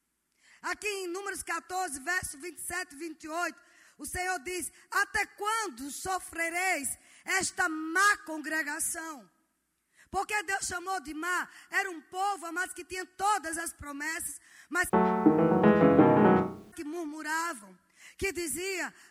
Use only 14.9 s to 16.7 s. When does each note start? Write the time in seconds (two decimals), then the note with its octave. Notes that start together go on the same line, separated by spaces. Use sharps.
14.93 F#3 A3
15.26 D#3
15.38 E3
15.51 F#3
15.63 E3 G#3
15.81 C#3 E3
15.98 B2 D#3
16.17 G#3
16.24 F#3